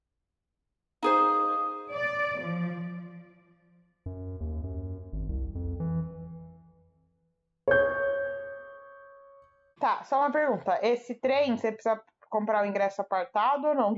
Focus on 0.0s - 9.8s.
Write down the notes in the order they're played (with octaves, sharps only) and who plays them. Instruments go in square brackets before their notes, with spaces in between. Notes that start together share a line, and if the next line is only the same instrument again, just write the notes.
[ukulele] D#4 G#4 C5 [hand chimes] F5 D#6
[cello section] D5
F3
[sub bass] F#2
D#2
F#2
G#1
C2
F2
E3
[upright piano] C#5 G6